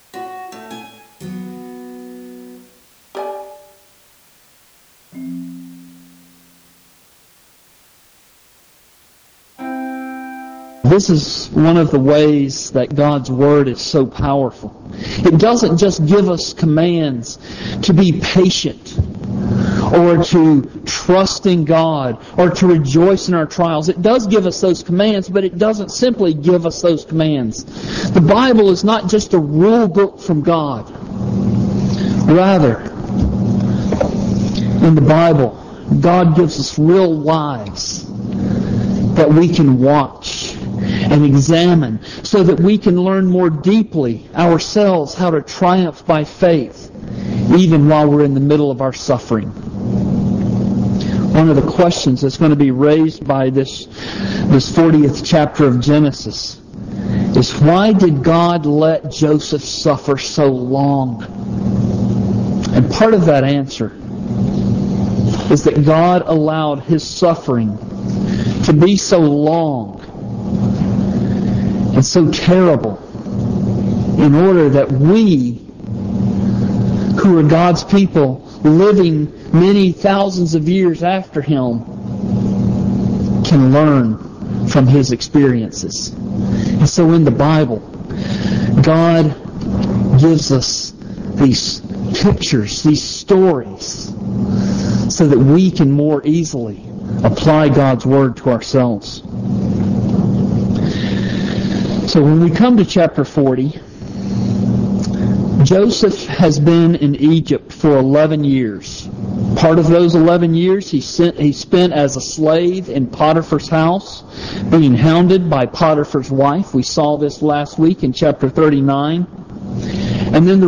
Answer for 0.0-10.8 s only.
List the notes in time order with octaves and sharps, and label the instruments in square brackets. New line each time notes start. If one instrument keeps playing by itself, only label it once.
[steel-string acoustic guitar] F#4
A3
G#5
F#3 B3 F#4
[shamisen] G4 D5 G#5
[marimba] F3 C4
[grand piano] C4 E4 [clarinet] G5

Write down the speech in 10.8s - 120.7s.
this is one of the ways that God's Word is so powerful. It doesn't just give us commands to be patient or to trust in God or to rejoice in our trials. It does give us those commands, but it doesn't simply give us those commands. The Bible is not just a rule book from God. Rather, in the Bible, God gives us real lives that we can watch and examine so that we can learn more deeply ourselves how to triumph by faith even while we're in the middle of our suffering one of the questions that's going to be raised by this, this 40th chapter of Genesis is why did God let Joseph suffer so long? And part of that answer is that God allowed his suffering to be so long and so terrible in order that we, who are God's people, living many thousands of years after him can learn from his experiences. And so in the Bible, God gives us these pictures, these stories, so that we can more easily apply God's Word to ourselves. So when we come to chapter 40, Joseph has been in Egypt for 11 years. Part of those 11 years he, sent, he spent as a slave in Potiphar's house, being hounded by Potiphar's wife. We saw this last week in chapter 39. And then the